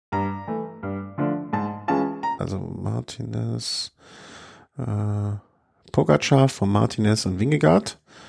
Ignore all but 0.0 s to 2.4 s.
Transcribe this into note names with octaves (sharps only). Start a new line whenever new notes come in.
G2 A#5
E3 A3
G2
D3 F3 A3 D4
G#2 A5
E3 G#3 C#4 F4 A5
A#5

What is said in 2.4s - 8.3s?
Also Martinez, äh, Pogacar von Martinez und Wingegaard.